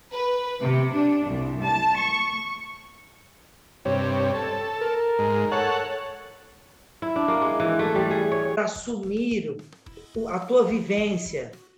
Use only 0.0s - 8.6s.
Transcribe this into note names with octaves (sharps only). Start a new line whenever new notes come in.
B4
C3
D4
C2
A5
C#6
G2 C3 C#5
A4
A#4
G#2
A4 C#5 F#5
E4
D4
A#3
G#3
E3
A3
G3
G#4
C#5